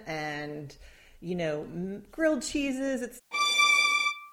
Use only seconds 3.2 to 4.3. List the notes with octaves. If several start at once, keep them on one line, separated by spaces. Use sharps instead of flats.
D6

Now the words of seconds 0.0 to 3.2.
and you know grilled cheeses. It's